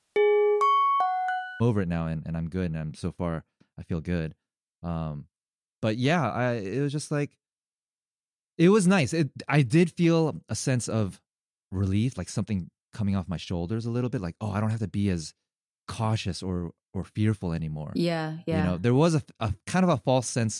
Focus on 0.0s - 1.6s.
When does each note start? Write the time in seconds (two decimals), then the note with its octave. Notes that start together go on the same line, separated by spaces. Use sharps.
0.16 G#4
0.61 C#6
1.00 F#5
1.28 F#6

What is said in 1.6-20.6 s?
over it now and, and i'm good and i'm so far i feel good. Um but yeah i it was just like it was nice. It i did feel a sense of relief like something coming off my shoulders a little bit like oh i don't have to be as cautious or or fearful anymore Yeah, yeah. you know there was a, a kind of a false sense